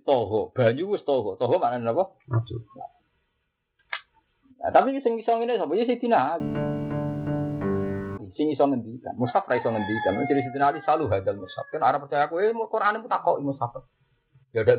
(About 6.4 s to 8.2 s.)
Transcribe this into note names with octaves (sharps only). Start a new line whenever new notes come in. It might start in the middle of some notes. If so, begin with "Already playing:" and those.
Already playing: D3 A3
D3
D3
D3
G2